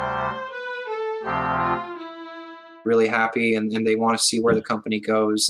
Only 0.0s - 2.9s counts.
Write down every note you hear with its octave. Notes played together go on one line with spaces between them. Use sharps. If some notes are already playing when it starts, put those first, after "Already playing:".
Already playing: D2 C3 G3 C5
B4
A4
D2 C3 F3 C4 G4
F4
E4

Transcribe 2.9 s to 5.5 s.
really happy and, and they want to see where the company goes